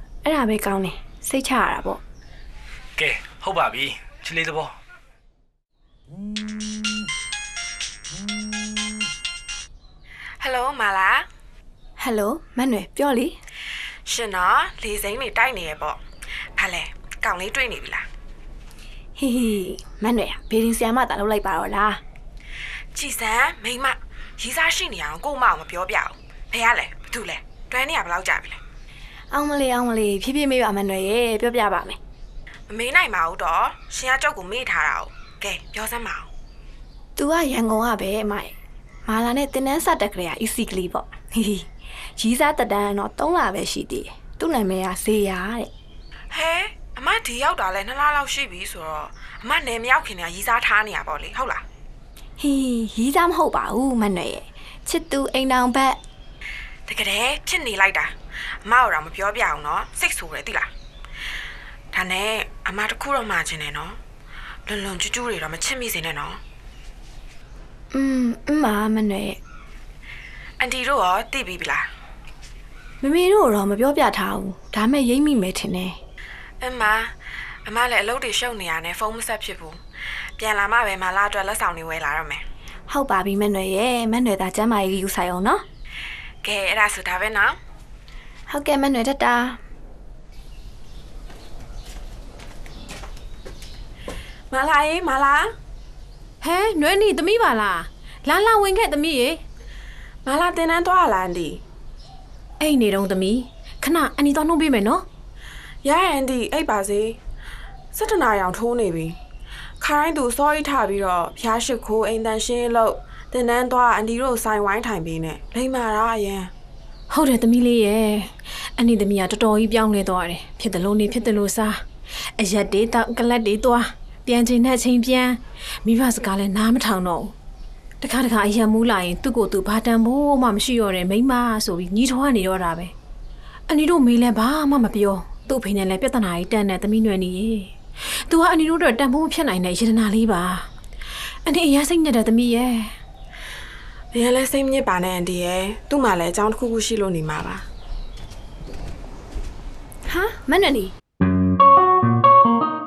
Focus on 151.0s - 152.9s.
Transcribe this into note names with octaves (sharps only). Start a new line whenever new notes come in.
F#2
C#5
F#4
A#2
C#5
A#3
D#4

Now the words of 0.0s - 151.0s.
အဲ့ဒါပဲကောင်းတယ်စိတ်ချရတာပေါ့ကဲဟုတ်ပါပြီချစ်လေးသဘောဟယ်လိုမာလာဟယ်လိုမနှွယ်ပြောလေရှင်နော်လေစိမ်းတွေတိုက်နေရပေါ့ဘာလဲကောင်လေးတွေ့နေပြီလားဟီဟီမနှွယ်ကဘေးရင်ဆရာမတာလုပ်လိုက်ပါတော့လားကြည်စမ်းမိမရီးစားရှိနေအောင်ကို့မအောင်မပြောပြအောင်ဘယ်ရလဲဘာတူလဲတွန်းနေရဘယ်လောက်ကြာပြီလဲအောင်မလေးအောင်မလေးဖြည်းဖြည်းမေးပါမနှွယ်ရဲ့ပြောပြပါမယ်မမေးနိုင်ပါဘူးတော့ရှင်ကကြောက်ကိုမေ့ထားတာ哦ကဲပြောစမ်းပါအောင်။ तू ကရန်ကုန်ကပဲအမရဲ့။ မာလာနဲ့တင်းတန်းဆက်တက်ကလေးက easy ကလေးပေါ့။ဟီဟီ ရီးစားတက်တန်းကတော့3လပဲရှိသေးတယ်။သူ့နာမည်ကဇေယာတဲ့ ဟဲအမဒီရောက်တာလဲနှစ်လလောက်ရှိပြီဆိုတော့အမနယ်မရောက်ခင်ကရီးစားထားနေရပေါ့လေဟုတ်လား။ဟီရီးစားမဟုတ်ပါဘူးမနှွယ်ရဲ့။ချစ်သူအိမ်တောင်ဘက်တကယ်တည်းဖြစ်နေလိုက်တာအမကတော့မပြောပြအောင်နော်စိတ်ဆိုးတယ်သိလားဒါနဲ့အမတခုတော့မှချင်တယ်နော်လွန်လွန်ကျူးကျူးတွေတော့မချစ်မိစေနဲ့နော်อืมအမမနှွယ်ရဲ့အန်တီတို့ရောသိပြီပြီလားမမေတို့တော့မပြောပြထားဘူး။ဒါမဲ့ရိမ့်မိမယ်ထင်တယ်အမအမလည်းအလုပ်တွေရှုပ်နေရနဲ့ဖုန်းမဆက်ဖြစ်ဘူးပြန်လာမှပဲမလာအတွက်လက်ဆောင်တွေဝယ်လာတော့မယ်။ဟုတ်ပါပြီမနှွယ်ရဲ့မနှွယ်သားကျမ်းမာရေးယူဆိုင်အောင်နော်ကဲအဲ့ဒါဆိုဒါပဲနော်။ဟုတ်ကဲ့မနှွယ်တတာမလာရေးမလာဟဲຫນွေနီသမီးပါလားလာလာဝင်ခဲ့သမီးရေမမာလာတင်တန်းသွားရလားအန်တီအဲ့နေတော့သမီးခဏအန်ဒီတော့နှုတ်ပေးမယ်နော်ရရအန်တီအိပ်ပါစေစက်တနာရောင်ထိုးနေပြီခါတိုင်းသူစောအိတ်ထပြီးတော့ဖျားရှိခိုးအိမ်တန်ရှင်းလို့တင်တန်းသွားအန်တီတို့ဆိုင်ဝိုင်းထိုင်ပေးနေလိမ္မာတာအရင်ဟုတ်တယ်သမီးလေးရဲ့အန်ဒီသမီးကတော်တော်ကြီးပြောင်းလဲသွားတယ်ဖြစ်တယ်လို့နေဖြစ်တယ်လို့စားအရက်တွေတောက်ကလတ်တွေသွားပြန်ချိန်နဲ့ချိန်ပြန်မိဘစကားလည်းနားမထောင်တော့ဘူးတခါတခါအရက်မူးလာရင်သူ့ကိုယ်သူဘာတန်ဖို့မှမရှိတော့တဲ့မိန်းမဆိုပြီးညီးထွားနေတော့တာပဲအန်ဒီတို့မေးလဲဘာမှမပြော သူ့အဖေနဲ့လည်းပြဿနာကြီးတန်တဲ့သမီးနွယ်နေရေသူကအန်ဒီတို့တော့တန်ဖို့မဖြစ်နိုင်တဲ့ယတနာလေးပါအန်ဒီအရင်စိတ်ညစ်တဲ့သမီးရဲ့ဘယ်လဲစိတ်မညစ်ပါနဲ့အန်တီရဲ့သူ့မှာလည်းအကြောင်းတစ်ခုခုရှိလို့နေမှာပါဟာမနှက်နီ